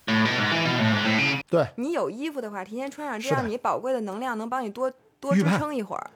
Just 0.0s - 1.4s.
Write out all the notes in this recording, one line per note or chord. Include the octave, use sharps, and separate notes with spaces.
A2
B2
G#2
E3
B2
A2
G#2
A2
C#3